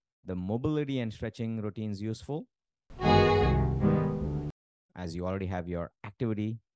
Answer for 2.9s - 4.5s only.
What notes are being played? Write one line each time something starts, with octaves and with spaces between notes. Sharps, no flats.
G1 F#2 D#3 G#3 B3 F#4 G#4
C2 C3 D#3
G#2 D#3 G3 B3
D2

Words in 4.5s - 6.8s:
as you already have your activity